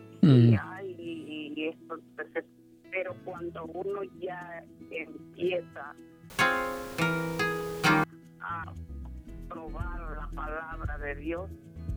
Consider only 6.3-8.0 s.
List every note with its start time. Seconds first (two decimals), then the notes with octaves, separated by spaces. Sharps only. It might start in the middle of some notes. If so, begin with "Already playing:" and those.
6.39 C4 F4 G#4 C#5
6.98 E3 A#4
7.39 G#4
7.84 D#3 G3 A#3 C#4 D#4 F4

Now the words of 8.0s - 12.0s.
a probar la palabra de Dios,